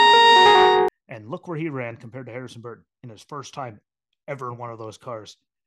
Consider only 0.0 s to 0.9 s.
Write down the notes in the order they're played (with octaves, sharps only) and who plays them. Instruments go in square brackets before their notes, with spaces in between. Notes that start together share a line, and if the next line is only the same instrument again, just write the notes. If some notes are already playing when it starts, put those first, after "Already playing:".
Already playing: [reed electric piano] G#4 [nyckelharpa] A#5
[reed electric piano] A#4
F#4
G#4
F#4